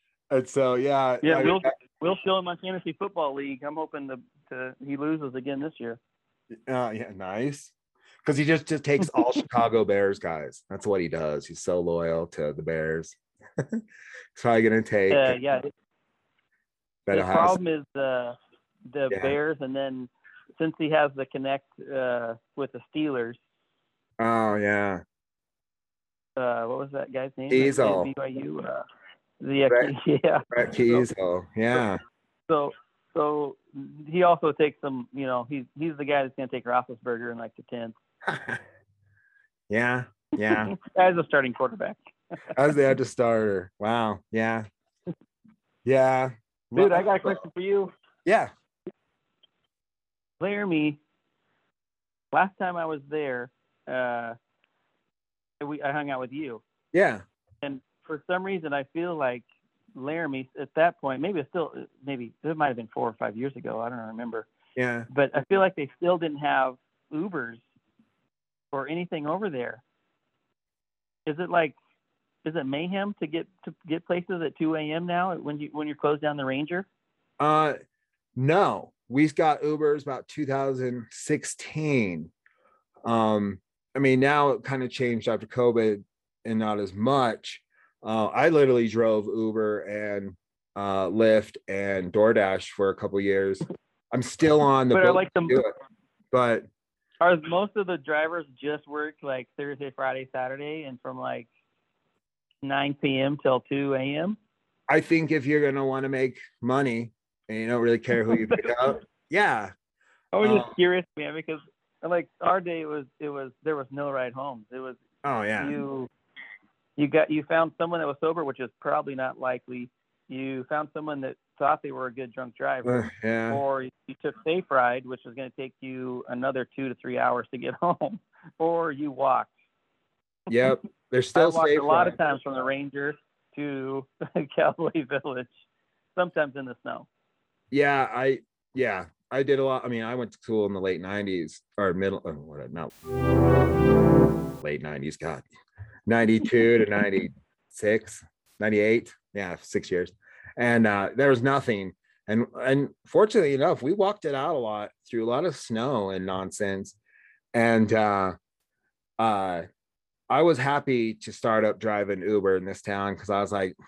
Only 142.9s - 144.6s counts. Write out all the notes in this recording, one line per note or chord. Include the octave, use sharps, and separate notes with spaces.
E2 C3 E3 G4
F#4
D2 C3 E3 G4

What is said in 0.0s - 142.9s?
And so, yeah, Yeah, I Will Will still in my fantasy football league. I'm hoping to, to he loses again this year. uh, yeah, nice. Because he just just takes all Chicago Bears guys. That's what he does. He's so loyal to the Bears. He's probably gonna take Uh, yeah, that the Ohio problem is the the Yeah. Bears, and then since he has the connect uh, with the Steelers, Oh yeah, uh, what was that guy's name? Diesel. BYU. Uh, the Brett. yeah. Brett Keisel. Yeah, So so he also takes some. You know, he's he's the guy that's going to take Roethlisberger in like the tenth yeah, yeah. as a starting quarterback. As the edge starter. Wow. Yeah. Yeah. Dude, I got a question for you. Yeah. Laramie, last time I was there, uh, we I hung out with you, Yeah. For some reason I feel like Laramie at that point. Maybe it's still maybe it might have been four or five years ago. I don't remember. Yeah. But I feel like they still didn't have Ubers or anything over there. Is it like is it mayhem to get to get places at 2 a.m. now when you when you close down the Ranger? Uh, no, we've got Ubers about 2016. Um, I mean, now it kind of changed after COVID and not as much. Uh, I literally drove Uber and uh, Lyft and DoorDash for a couple years. I'm still on the but like the it, but are most of the drivers just work like Thursday, Friday, Saturday, and from like 9 p.m. till 2 a.m. I think if you're gonna want to make money and you don't really care who you pick up, yeah, I was Um, just curious, man, because like our day it was it was there was no ride homes. It was oh yeah, you you got you found someone that was sober, which is probably not likely. You found someone that thought they were a good drunk driver, Uh, yeah, or you took safe ride, which was going to take you another two to three hours to get home, or you walked. yep. There's I still walked safe a lot ride. of times from the Ranger to Cowboy Village, sometimes in the snow. Yeah, I yeah, I did a lot. I mean, I went to school in the late '90s or middle, uh, what, not